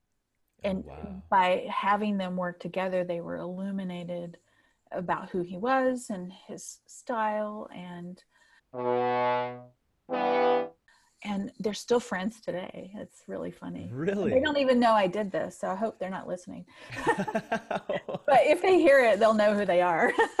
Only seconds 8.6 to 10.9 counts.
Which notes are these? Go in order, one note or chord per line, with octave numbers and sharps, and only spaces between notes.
B2
G2 E3 G3 B3